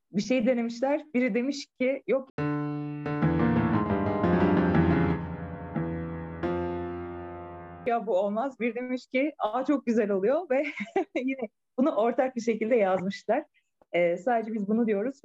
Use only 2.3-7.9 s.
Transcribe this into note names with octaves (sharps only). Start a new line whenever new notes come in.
D3
D3
E2 E3
A#2 A#3
A2 A3
G#2 G#3
G#3
G2 G3
G#2 G#3
F2 F3
F#3
G2 G3
F2 F3
E2 E3
C#3
E2 E3
F2 F3